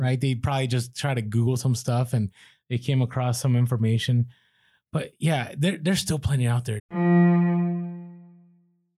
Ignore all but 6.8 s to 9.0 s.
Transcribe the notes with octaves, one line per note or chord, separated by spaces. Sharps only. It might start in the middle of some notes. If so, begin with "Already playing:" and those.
F3